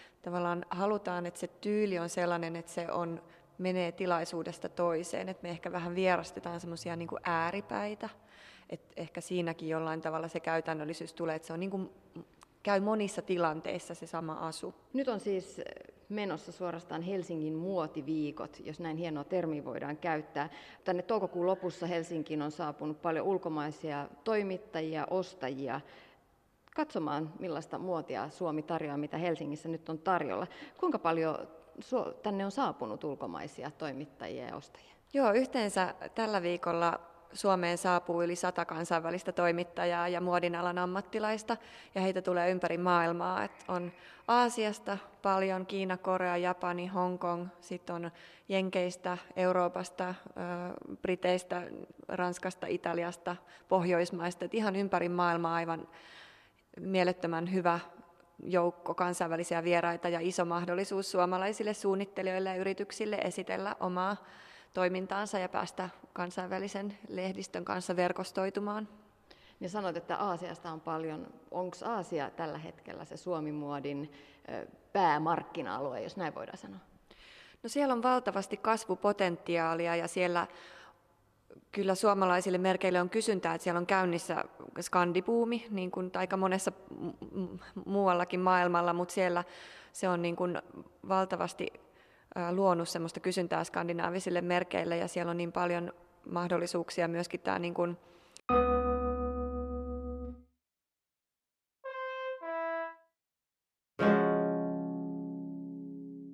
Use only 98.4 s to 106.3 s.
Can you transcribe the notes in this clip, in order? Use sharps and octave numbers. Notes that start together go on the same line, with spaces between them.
C#2 B3 D#6
C5
E4
C#3 F3 G#3 F#4